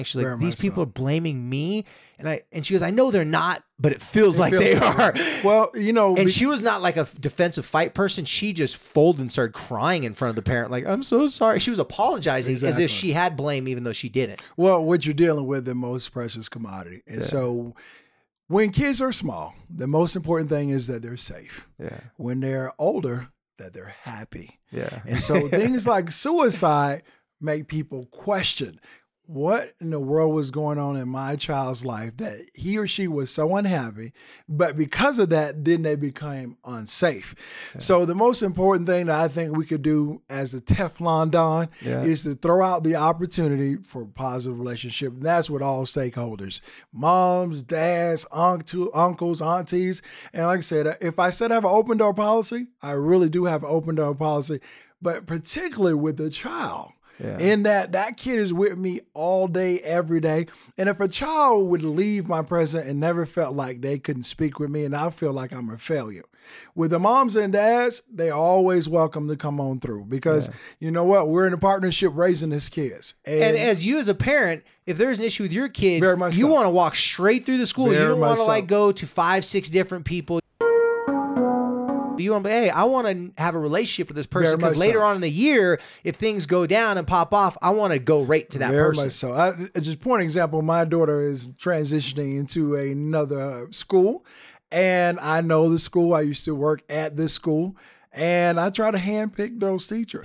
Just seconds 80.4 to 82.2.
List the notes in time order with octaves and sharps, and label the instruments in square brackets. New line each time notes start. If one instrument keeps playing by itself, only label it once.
[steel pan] A#4
C#4
B3
C#4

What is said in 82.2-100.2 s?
You want to be, hey, I want to have a relationship with this person because later so. on in the year, if things go down and pop off, I want to go right to that Very person. so. I, just point example, my daughter is transitioning into another school, and I know the school. I used to work at this school, and I try to handpick those teachers.